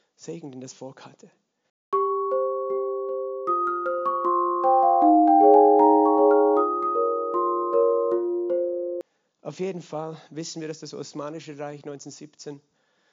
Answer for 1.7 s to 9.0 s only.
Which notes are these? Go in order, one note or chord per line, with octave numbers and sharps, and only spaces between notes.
G4 C#6
C5
G4
C5
F4 D#6
F6
C5 F6
C#6
F4 C6
C5 G5
F5
D#4 F5
G5
G#4 C#5
G#5
D#4 A#5
C#6
G#4 C#5
F6
F4 D#6
D#6
A#4 C#5
F4 C6
A#4 C#5
F4
C5